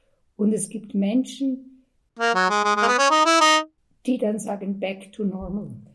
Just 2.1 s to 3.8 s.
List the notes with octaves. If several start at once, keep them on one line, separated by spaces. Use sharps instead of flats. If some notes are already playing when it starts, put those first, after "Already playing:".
A#3
F#3
G#3
G#3
G#3
A#3
B3
C#4
D#4
E4
D#4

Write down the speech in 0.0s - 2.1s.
Und es gibt Menschen,